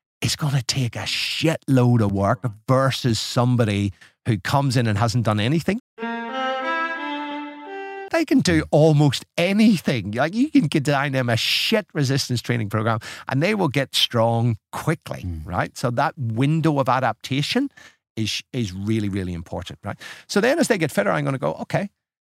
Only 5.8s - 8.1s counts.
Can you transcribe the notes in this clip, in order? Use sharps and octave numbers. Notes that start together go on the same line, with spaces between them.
A#3
C4
E4
D4
G4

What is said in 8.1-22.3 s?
They can do hmm. almost anything. Like you can design them a shit resistance training program and they will get strong quickly, hmm. right? So that window of adaptation is is really, really important, right? So then as they get fitter, I'm going to go, okay,